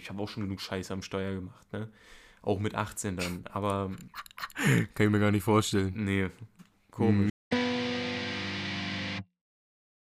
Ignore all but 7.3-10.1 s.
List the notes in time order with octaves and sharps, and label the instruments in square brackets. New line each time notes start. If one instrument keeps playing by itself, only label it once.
[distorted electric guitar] G2 F3 [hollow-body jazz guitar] B3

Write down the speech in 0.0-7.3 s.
Ich habe auch schon genug Scheiße am Steuer gemacht, ne? Auch mit 18 dann. Aber Kann ich mir gar nicht vorstellen. Nee, komisch.